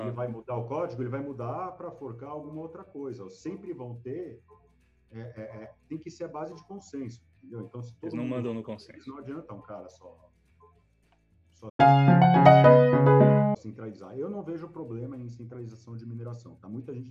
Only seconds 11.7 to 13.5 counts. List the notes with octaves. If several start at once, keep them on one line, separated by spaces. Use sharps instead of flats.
C#3 F5 G#5
F3
F#5
C#3 G#5
D#5 F#5
B3 B4 D#5
C#3
G#4 B4
G#3